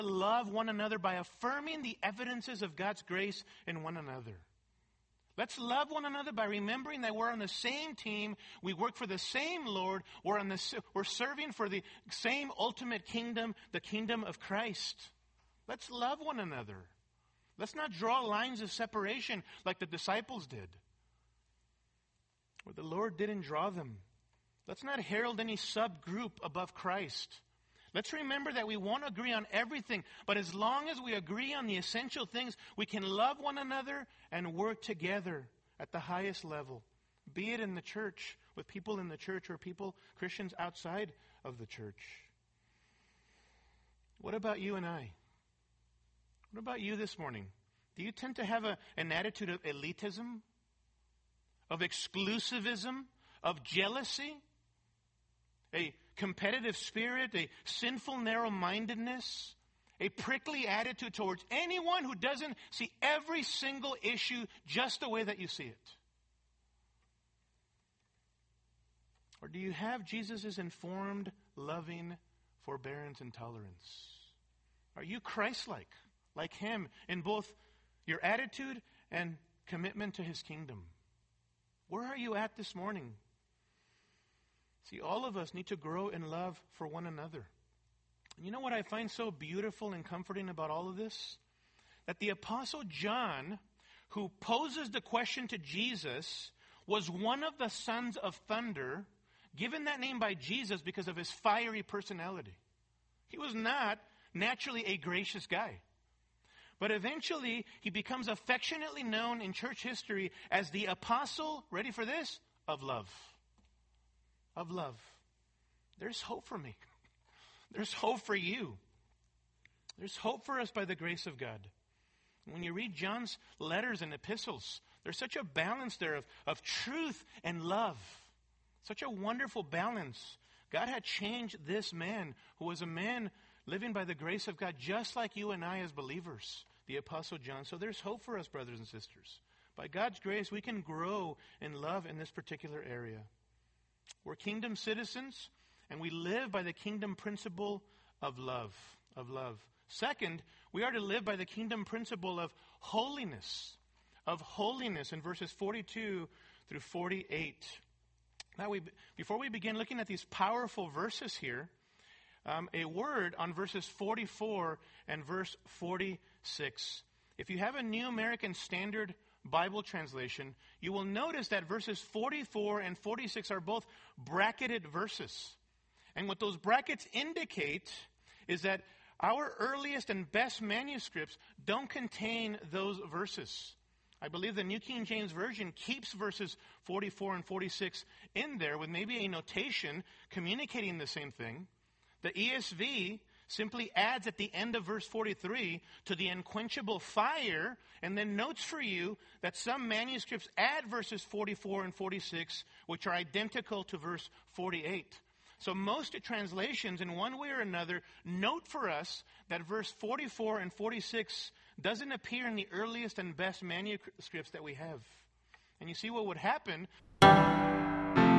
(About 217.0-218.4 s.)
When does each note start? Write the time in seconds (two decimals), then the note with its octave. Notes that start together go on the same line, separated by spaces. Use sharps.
217.22 G1 G2 E3 G3
218.16 C3 F3 A3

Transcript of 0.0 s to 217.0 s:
love one another by affirming the evidences of God's grace in one another. Let's love one another by remembering that we're on the same team, we work for the same Lord, we're, on the, we're serving for the same ultimate kingdom, the kingdom of Christ. Let's love one another. Let's not draw lines of separation like the disciples did, or the Lord didn't draw them. Let's not herald any subgroup above Christ. Let's remember that we won't agree on everything, but as long as we agree on the essential things, we can love one another and work together at the highest level, be it in the church, with people in the church, or people, Christians outside of the church. What about you and I? What about you this morning? Do you tend to have a, an attitude of elitism, of exclusivism, of jealousy? A competitive spirit, a sinful narrow mindedness, a prickly attitude towards anyone who doesn't see every single issue just the way that you see it? Or do you have Jesus' informed, loving forbearance and tolerance? Are you Christ like, like Him, in both your attitude and commitment to His kingdom? Where are you at this morning? See, all of us need to grow in love for one another. And you know what I find so beautiful and comforting about all of this? That the Apostle John, who poses the question to Jesus, was one of the sons of thunder, given that name by Jesus because of his fiery personality. He was not naturally a gracious guy. But eventually, he becomes affectionately known in church history as the apostle, ready for this, of love of love. There's hope for me. There's hope for you. There's hope for us by the grace of God. When you read John's letters and epistles, there's such a balance there of, of truth and love. Such a wonderful balance. God had changed this man who was a man living by the grace of God, just like you and I as believers, the Apostle John. So there's hope for us, brothers and sisters. By God's grace, we can grow in love in this particular area. We're kingdom citizens, and we live by the kingdom principle of love. Of love. Second, we are to live by the kingdom principle of holiness. Of holiness in verses 42 through 48. Now, we, before we begin looking at these powerful verses here, um, a word on verses 44 and verse 46. If you have a New American Standard Bible translation, you will notice that verses 44 and 46 are both bracketed verses. And what those brackets indicate is that our earliest and best manuscripts don't contain those verses. I believe the New King James Version keeps verses 44 and 46 in there with maybe a notation communicating the same thing. The ESV simply adds at the end of verse 43 to the unquenchable fire, and then notes for you that some manuscripts add verses 44 and 46, which are identical to verse 48. So most translations, in one way or another, note for us that verse 44 and 46 doesn't appear in the earliest and best manuscripts that we have. And you see, what would happen